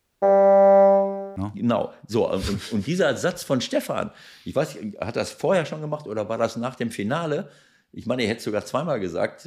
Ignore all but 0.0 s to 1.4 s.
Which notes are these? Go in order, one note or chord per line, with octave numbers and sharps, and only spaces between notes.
G3